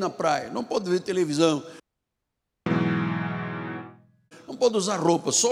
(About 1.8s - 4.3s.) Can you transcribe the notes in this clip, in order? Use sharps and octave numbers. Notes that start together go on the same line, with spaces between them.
G#2 B2 E3 F#3 G#3